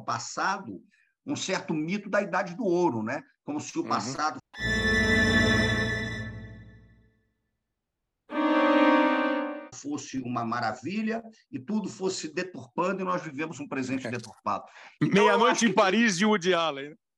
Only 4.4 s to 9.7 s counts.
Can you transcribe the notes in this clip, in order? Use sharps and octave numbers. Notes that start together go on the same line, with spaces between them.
A#1 F2 G#2 A3 A6 B6
B3 C4 D4 D#4 C#5